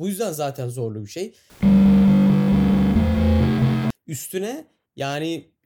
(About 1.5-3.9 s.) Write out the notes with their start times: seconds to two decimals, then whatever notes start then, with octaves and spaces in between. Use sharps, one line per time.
1.63 D2 G3
1.85 D2
2.07 D3
2.29 D3
2.52 D2
2.73 D2
2.95 E2 A3
3.17 E2
3.40 C3
3.62 C3